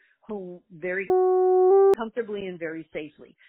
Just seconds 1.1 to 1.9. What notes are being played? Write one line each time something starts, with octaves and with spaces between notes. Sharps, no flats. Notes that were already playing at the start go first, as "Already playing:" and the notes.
Already playing: F#4
G4